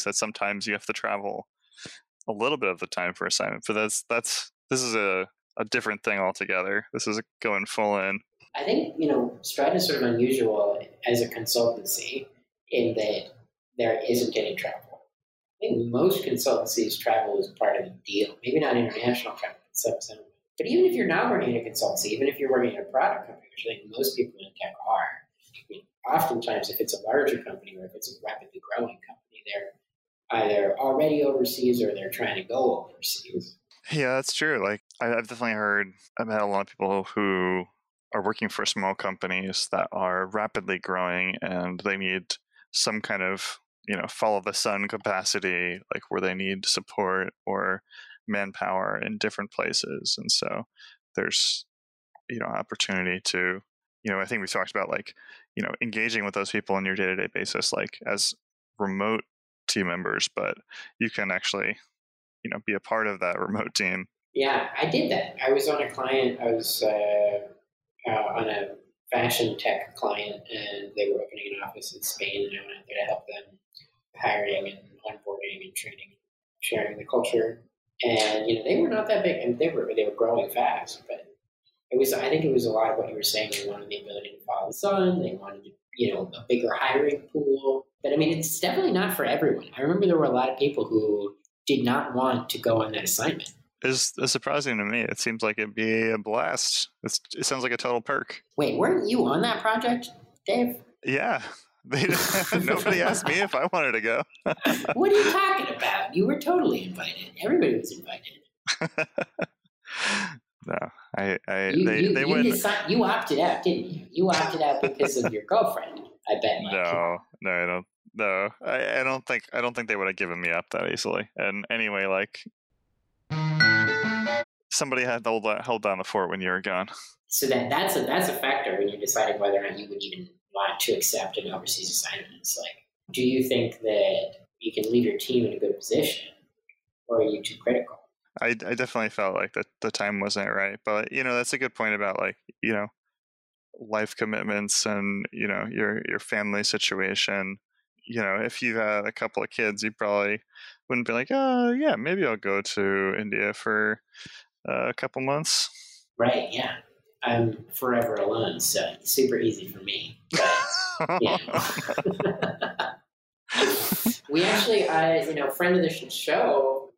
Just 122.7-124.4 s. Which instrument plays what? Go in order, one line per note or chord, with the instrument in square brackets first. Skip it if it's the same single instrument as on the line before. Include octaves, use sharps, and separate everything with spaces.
[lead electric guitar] D#3
[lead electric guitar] A2 [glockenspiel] F#6 B6
[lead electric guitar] A4
A3
D5 G#5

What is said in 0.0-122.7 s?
That sometimes you have to travel a little bit of the time for assignment. But that's that's this is a a different thing altogether. This is going full in. I think, you know, Stride is sort of unusual as a consultancy in that there isn't any travel. I think most consultancies travel is part of the deal. Maybe not international travel, but some. But even if you're not working in a consultancy, even if you're working in a product company, which I think most people in tech are, I mean, oftentimes if it's a larger company or if it's a rapidly growing company, they're either already overseas or they're trying to go overseas. Yeah, that's true. Like I've definitely heard. I've met a lot of people who are working for small companies that are rapidly growing, and they need some kind of you know follow the sun capacity, like where they need support or manpower in different places, and so there's you know opportunity to you know I think we talked about like you know engaging with those people on your day to day basis, like as remote team members, but you can actually you know be a part of that remote team Yeah, I did that. I was on a client. I was uh, uh, on a fashion tech client, and they were opening an office in Spain, and I went out there to help them hiring and onboarding and training, sharing the culture. And you know, they were not that big, I and they were they were growing fast, but it was. I think it was a lot of what you were saying. They wanted the ability to follow the sun. They wanted, you know, a bigger hiring pool. But I mean, it's definitely not for everyone. I remember there were a lot of people who did not want to go on that assignment. is surprising to me. It seems like it'd be a blast. It's, it sounds like a total perk. Wait, weren't you on that project, Dave? Yeah. They, nobody asked me if I wanted to go. What are you talking about? You were totally invited. Everybody was invited. no, I, I You, they, you, they you, went. deci- you opted out, didn't you? You opted out because of your girlfriend. I bet. Mike. No, no, I don't. No, I, I don't think. I don't think they would have given me up that easily. And anyway, like